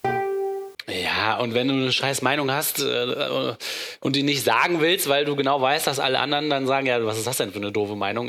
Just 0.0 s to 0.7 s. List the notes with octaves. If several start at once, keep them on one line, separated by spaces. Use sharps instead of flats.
G4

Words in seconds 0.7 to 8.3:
Ja, und wenn du eine scheiß Meinung hast äh, und die nicht sagen willst, weil du genau weißt, dass alle anderen dann sagen, ja, was ist das denn für eine doofe Meinung?